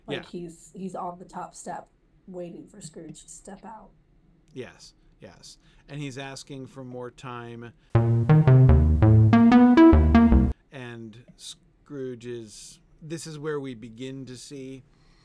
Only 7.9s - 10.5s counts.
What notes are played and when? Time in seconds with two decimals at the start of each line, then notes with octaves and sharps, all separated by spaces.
7.95 A#2
8.29 D#3
8.47 C3
8.69 D#2
9.02 A2
9.33 A#3
9.52 B3
9.77 E4
9.93 D#2
10.15 A#3
10.32 C2